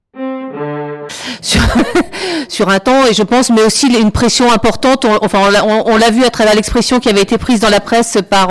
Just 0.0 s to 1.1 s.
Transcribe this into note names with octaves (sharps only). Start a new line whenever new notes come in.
C4
D3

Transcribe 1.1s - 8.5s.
sur, sur un temps. Et je pense, mais aussi une pression importante. enfin, on, l'a vu à travers l'expression qui avait été prise dans la presse par,